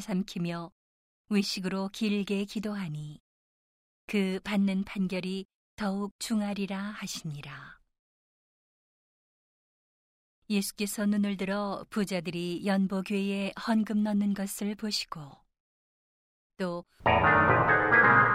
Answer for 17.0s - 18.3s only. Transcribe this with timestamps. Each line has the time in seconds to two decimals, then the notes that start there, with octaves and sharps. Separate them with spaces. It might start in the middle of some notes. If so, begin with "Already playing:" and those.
17.06 E2 A2 A4 D5 G#5 A#5
17.22 F#2 D#3 A3 D4
17.48 A1 A#2 D3 G4 B4 E5
17.68 D#4 G#4 A4 C5 F#5 G#5
17.91 A#3 E4 B4 C5
18.03 A#2 C#3 G3 G#3 A#3 C4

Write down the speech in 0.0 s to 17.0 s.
삼키며 외식으로 길게 기도하니 그 받는 판결이 더욱 중하리라 하시니라. 예수께서 눈을 들어 부자들이 연보교회에 헌금 넣는 것을 보시고 또